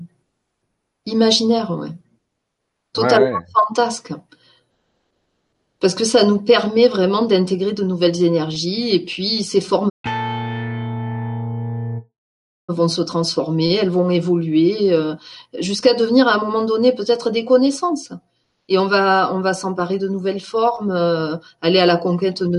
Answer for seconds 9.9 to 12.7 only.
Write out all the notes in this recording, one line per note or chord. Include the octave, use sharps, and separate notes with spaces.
A#2 A4